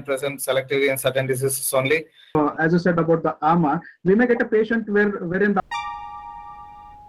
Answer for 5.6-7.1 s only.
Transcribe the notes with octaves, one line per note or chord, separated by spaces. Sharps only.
G#5 A#5 D6